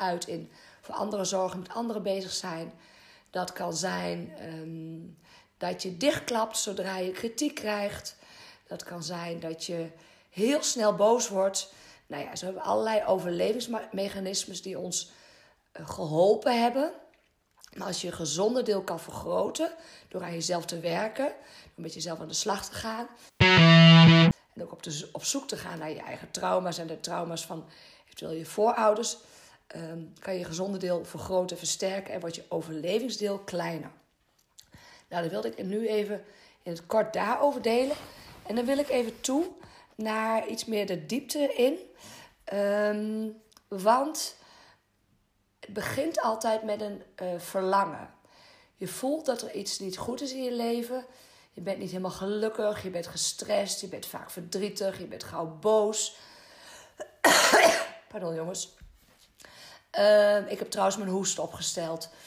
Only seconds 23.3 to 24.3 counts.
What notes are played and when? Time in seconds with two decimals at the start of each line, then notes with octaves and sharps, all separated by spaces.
23.41 F#3
23.57 E3
24.07 E3